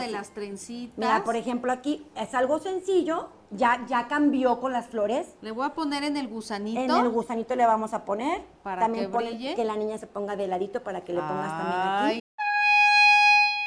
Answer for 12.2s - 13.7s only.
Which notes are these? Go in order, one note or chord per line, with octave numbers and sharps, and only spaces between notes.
G#5